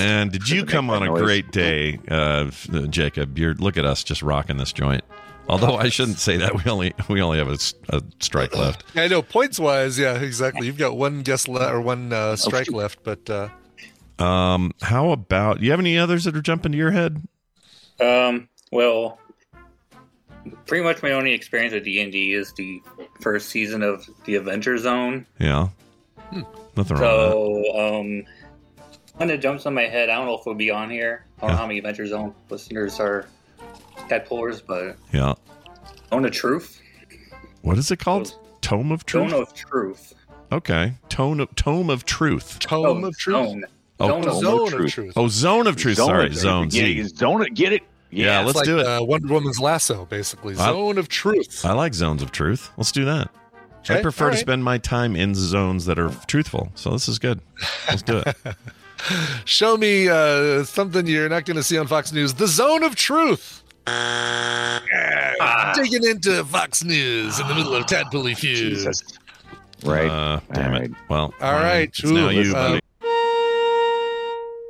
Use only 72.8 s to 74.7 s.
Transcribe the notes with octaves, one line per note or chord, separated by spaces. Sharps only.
A#4 A#5